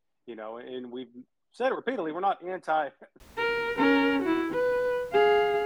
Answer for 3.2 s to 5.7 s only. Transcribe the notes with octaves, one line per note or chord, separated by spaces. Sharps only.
A#4
C#4 A#4
E4 F#4
B4
G#4 F5